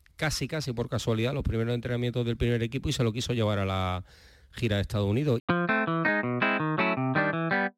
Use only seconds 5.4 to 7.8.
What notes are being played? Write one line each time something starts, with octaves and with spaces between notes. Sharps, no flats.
F3
A3 C4
E3
G#3 B3 D#4
B2
G#3 C4 E4
D#3
F#3 A3 C#4 E4
C3
D#3 G3 B3 D4
E3
G3 B3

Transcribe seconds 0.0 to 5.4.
casi casi por casualidad los primeros entrenamientos del primer equipo y se lo quiso llevar a la gira de Estados Unidos.